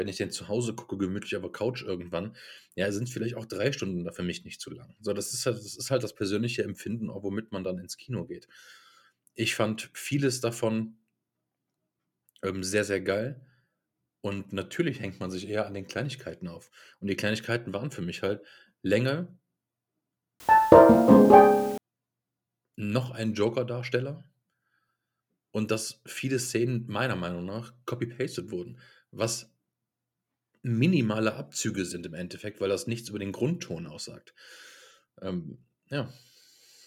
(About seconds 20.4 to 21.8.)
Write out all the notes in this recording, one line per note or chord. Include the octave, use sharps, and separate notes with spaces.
A5
E4 A#4 C5 D5
A#3
G#3 B3 C#4 C5
G#4 D5 G5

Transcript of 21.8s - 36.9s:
noch ein Joker-Darsteller und dass viele Szenen meiner Meinung nach copy-pasted wurden, was minimale Abzüge sind im Endeffekt, weil das nichts über den Grundton aussagt. Ähm, ja.